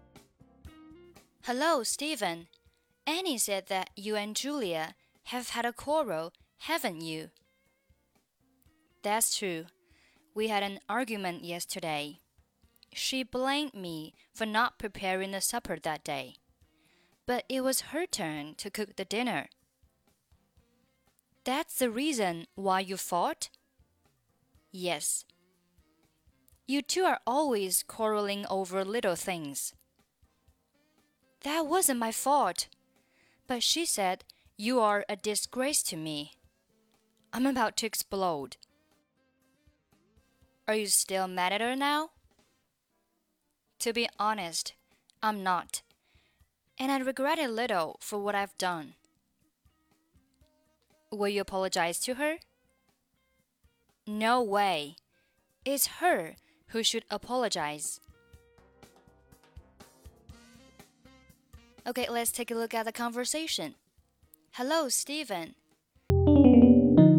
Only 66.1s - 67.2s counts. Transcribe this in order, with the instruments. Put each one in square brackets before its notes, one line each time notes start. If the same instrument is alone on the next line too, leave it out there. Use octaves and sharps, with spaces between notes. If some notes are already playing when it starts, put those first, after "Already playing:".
Already playing: [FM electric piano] F2 C3 G4
D4
C#4
B3
A#3
B3
D3 F3 D#4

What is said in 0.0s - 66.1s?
Hello, Steven. Annie said that you and Julia have had a quarrel, haven't you? That's true. We had an argument yesterday. She blamed me for not preparing the supper that day. But it was her turn to cook the dinner. That's the reason why you fought? Yes. You two are always quarreling over little things. That wasn't my fault. But she said, You are a disgrace to me. I'm about to explode. Are you still mad at her now? To be honest, I'm not. And I regret a little for what I've done. Will you apologize to her? No way. It's her who should apologize. Okay, let's take a look at the conversation. Hello, Steven.